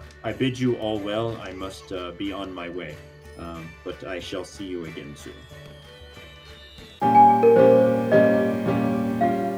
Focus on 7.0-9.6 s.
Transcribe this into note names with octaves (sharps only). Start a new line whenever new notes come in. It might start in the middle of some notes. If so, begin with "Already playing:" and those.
A#2 G3 C#4 G4 G#5
G#5
A#4
A#2 G3 C#4 G4 C5
A#2 G3 C#4 G4 D#5
A#2 G3 C#4 G4
G3 C#4 F4 F5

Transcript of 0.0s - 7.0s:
I bid you all well. I must uh, be on my way, um, but I shall see you again soon.